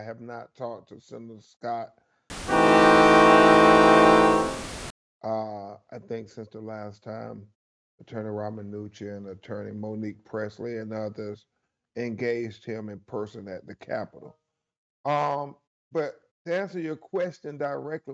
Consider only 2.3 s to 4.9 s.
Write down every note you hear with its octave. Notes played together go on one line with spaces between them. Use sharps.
E3 A3 C4 D#4 F#4 G4